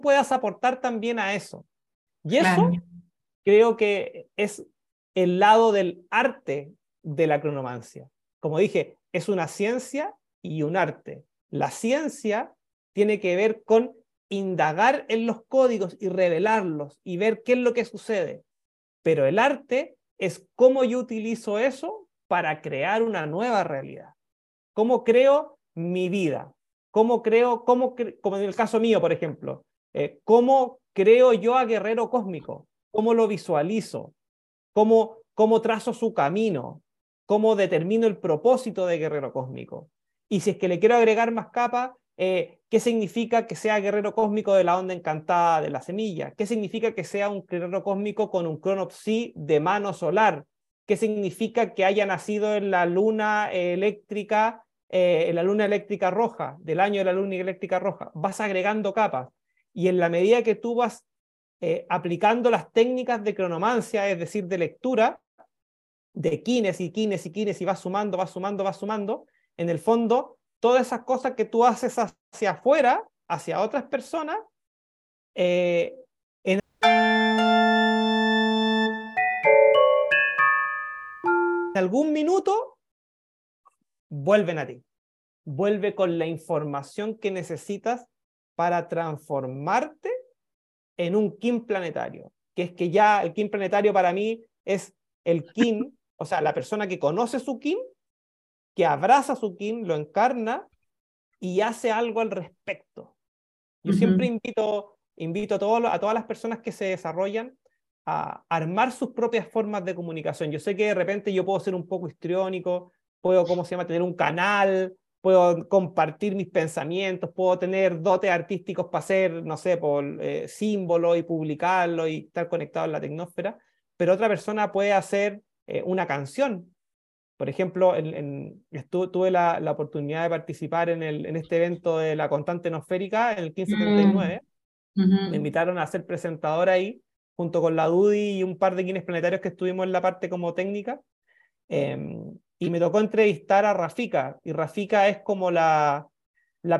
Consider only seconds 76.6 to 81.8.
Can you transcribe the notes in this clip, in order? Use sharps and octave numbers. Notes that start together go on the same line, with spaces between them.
A3 F5 G5 A5 E6 A6
F5
F#5 A#6 B6 D#7
A4 C#5 D5 A5 C7 D7
C5 D5 D#5 C#6 F#7
G#6 A6 D#7 E7 F#7
C#6 D#6 G#6 A6 D7
F4 A5 F6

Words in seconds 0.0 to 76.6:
puedas aportar también a eso. Y eso creo que es el lado del arte de la cronomancia. Como dije, es una ciencia y un arte. La ciencia tiene que ver con indagar en los códigos y revelarlos y ver qué es lo que sucede. Pero el arte es cómo yo utilizo eso para crear una nueva realidad. Cómo creo mi vida. Cómo creo, cómo como en el caso mío, por ejemplo, eh, cómo creo yo a Guerrero Cósmico, cómo lo visualizo, cómo, cómo trazo su camino, cómo determino el propósito de Guerrero Cósmico. Y si es que le quiero agregar más capas, eh, ¿qué significa que sea guerrero cósmico de la onda encantada de la semilla? ¿Qué significa que sea un guerrero cósmico con un cronopsi de mano solar? ¿Qué significa que haya nacido en la luna eléctrica, eh, en la luna eléctrica roja, del año de la luna eléctrica roja? Vas agregando capas. Y en la medida que tú vas eh, aplicando las técnicas de cronomancia, es decir, de lectura, de quines y quines y quines, y vas sumando, vas sumando, vas sumando, en el fondo, todas esas cosas que tú haces hacia afuera, hacia otras personas, eh, en